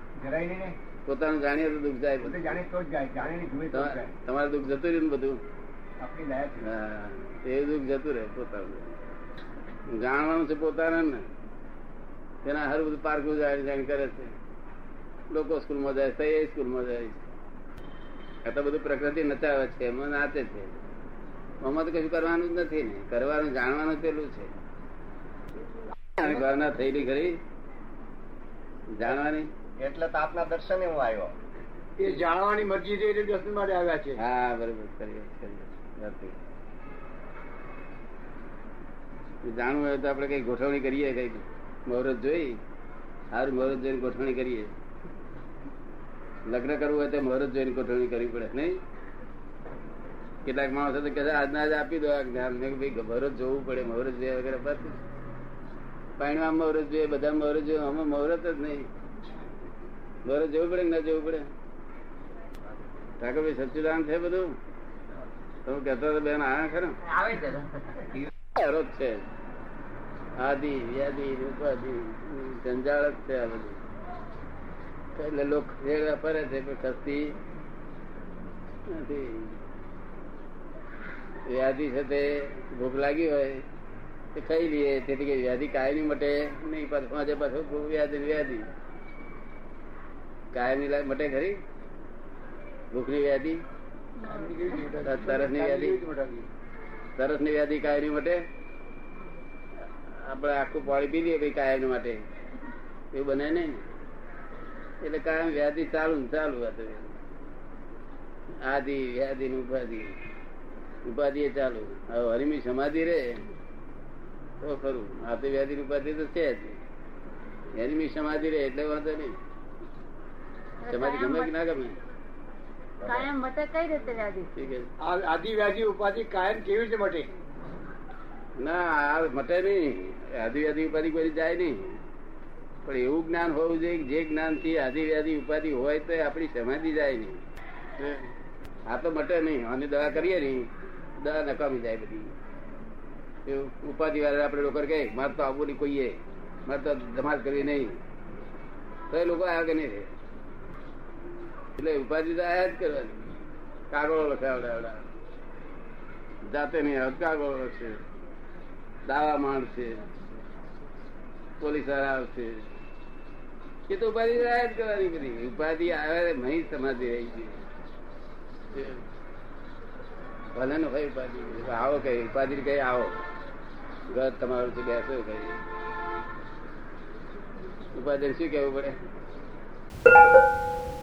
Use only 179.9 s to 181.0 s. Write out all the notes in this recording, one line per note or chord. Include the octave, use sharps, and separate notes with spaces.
B4
G#5
B4
C5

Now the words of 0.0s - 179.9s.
જરાય નહીં પોતાનું જાણીએ તો દુઃખ જાય જાણે તો જાય. તમારું દુઃખ જતું રહ્યું ને બધું? એ દુઃખ જતું રહે પોતાનું. જાણવાનું છે પોતાના ને તેના હર બધું પારકું જાણી જાણી કરે છે. લોકો સ્કૂલમાં જાય એ સ્કૂલમાં જાય. આ તો બધું પ્રકૃતિ નચાવે છે એમાં નાચે છે. તો કશું કરવાનું જ નથી ને. કરવાનું જાણવાનું પેલું છે. ભાવના થયેલી ખરી. જાણવાની. એટલે તો આપના દર્શન હું આવ્યો. એ જાણવાની મરજી છે એટલે દર્શન માટે આવ્યા છે. હા બરોબર કરી જાણવું હોય તો આપણે કઈ ગોઠવણી કરીએ કઈ. મુહૂર્ત જોઈ. સારું મુહૂર્ત જોઈને ગોઠવણી કરીએ. લગ્ન કરવું હોય તો મુહૂર્ત જોઈને ગોઠવણી કરવી પડે નહીં? કેટલાક માણસો તો કદાચ આજના આજ આપી દો જ્ઞાન. મેં ભાઈ મુહૂર્ત જોવું પડે મુહૂર્ત જોઈએ વગેરે પાછું પાણીમાં મુહૂર્ત જોઈએ બધા મુહૂર્ત જોઈએ અમે મુહૂર્ત જ નહીં. મુહૂર્ત જોવું પડે ના જોવું પડે? ઠાકોરભાઈ સચ્ચિદાન છે બધું? તમે કહેતા તો બેન આ ખરા? આવે છે. આદિ વ્યાધિ ઉપાધિ જંજાળ છે આ બધું. એટલે લોક ફરે છે પણ ખસતી નથી. વ્યાધિ તે ભૂખ લાગી હોય તે ખાઈ લઈએ. તેથી કે વ્યાધિ કાયમી મટે નહીં પાછું આજે પાછું ભૂખ, વ્યાધિ વ્યાધિ. કાયમી મટે ખરી? ભૂખની વ્યાધિ? તરસની વ્યાધિ? તરસની વ્યાધિ કાયમી માટે? આપણે આખું પાણી પી લઈએ ભાઈ કાયમ માટે. એવું બને નહીં. એટલે કાયમ વ્યાધિ ચાલુ ચાલુ હતું. આદિ વ્યાધિ ને ઉપાધિ. ઉપાધિ એ ચાલુ. હવે હરિમી સમાધિ રે તો ખરું. આ તો વ્યાધિ ની ઉપાધિ તો છે જ. હરિમી સમાધિ રે એટલે વાંધો નહીં. સમાધિ ગમે કે ના ગમે. કાયમ મટે કઈ રીતે વ્યાધિ? આદિ વ્યાધિ ઉપાધિ કાયમ કેવી રીતે મટે? ના આ મટે નહીં. આદિવ્યાધિ ઉપાધિ કોઈ જાય નહીં. પણ એવું જ્ઞાન હોવું જોઈએ જે જ્ઞાનથી વ્યાધી ઉપાધિ હોય તો આપણી સમાધિ જાય નહીં. આ તો મટે નહીં. આની દવા કરીએ નહીં. દવા નકામી જાય બધી. ઉપાધિ વાળા આપણે લોકો કહે મારે તો આવું નહીં કોઈએ. મારે તો ધમાલ કરીએ નહીં. તો એ લોકો આવ્યા કે નહીં એટલે ઉપાધિ તો આયા જ કરવાની. કાગળો લખાવડાવડા. જાતે નહીં કાગળો લખશે. દાવા માણશે પોલીસવાળા આવશે. એ તો ઉપાધિ આયા જ કરવાની બધી. ઉપાધિ આવે મહી સમાધિ રહી છે ભલે ને ભાઈ ઉપાધિ? આવો કઈ ઉપાધિ કઈ આવો. ઘર તમારું તો બેસો કઈ ઉપાધિ શું કેવું પડે?